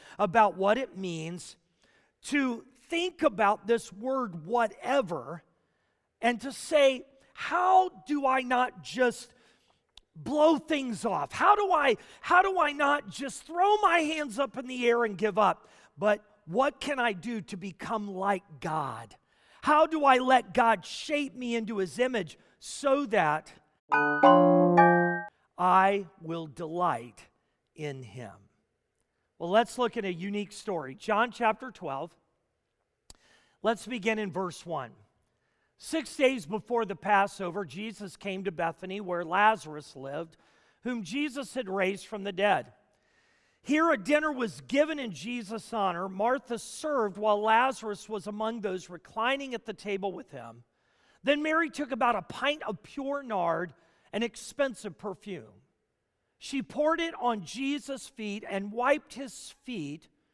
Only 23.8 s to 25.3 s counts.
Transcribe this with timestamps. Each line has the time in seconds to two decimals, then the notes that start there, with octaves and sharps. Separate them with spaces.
23.92 D3 A5 B5 D#6 F#6
24.23 F3 D4 C#5 F5 G5 B5 C6
24.77 D#5 G#5 D6 G6 A#6